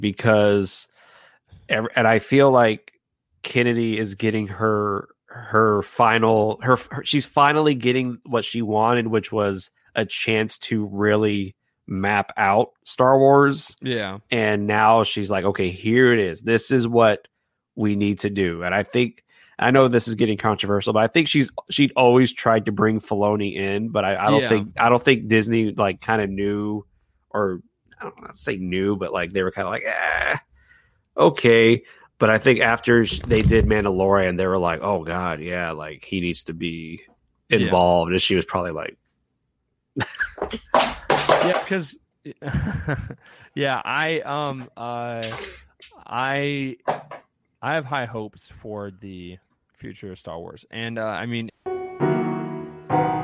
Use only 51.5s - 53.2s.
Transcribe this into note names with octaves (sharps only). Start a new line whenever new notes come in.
F#4
D#3 F#3 A#3 E4 F#4 A#4
B1 D#3 B4 F#5 A#5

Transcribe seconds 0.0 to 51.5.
because, and I feel like Kennedy is getting her her final her, her she's finally getting what she wanted, which was a chance to really map out Star Wars. Yeah, And now she's like, okay, here it is. This is what we need to do. And I think I know this is getting controversial, but I think she's she'd always tried to bring Filoni in, but I, I don't Yeah. think I don't think Disney like kind of knew or I don't want to say knew, but like they were kind of like, eh, okay. But I think after they did Mandalorian, they were like, oh god, yeah, like he needs to be Yeah. involved. And she was probably like, yeah, because yeah, I um uh I I have high hopes for the future of Star Wars, and uh, I mean,